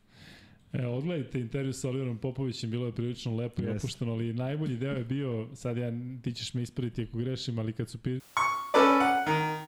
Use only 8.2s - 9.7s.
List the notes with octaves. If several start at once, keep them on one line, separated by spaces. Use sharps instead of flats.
C#6
C#4 A4 B4 D5
F#5
D#3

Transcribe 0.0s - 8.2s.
E, odgledajte intervju sa Oliverom Popovićem, bilo je prilično lepo yes. i opušteno, ali najbolji deo je bio, sad ja, ti ćeš me ispraviti ako grešim, ali kad su